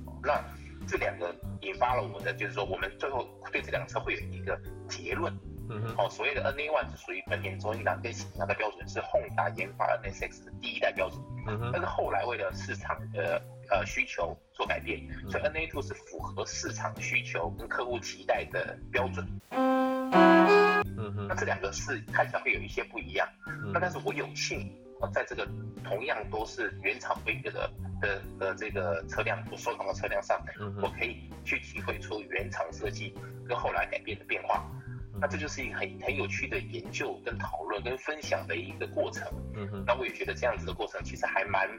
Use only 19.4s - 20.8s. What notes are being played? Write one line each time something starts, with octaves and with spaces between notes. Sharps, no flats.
C4
F#3 E4
G#4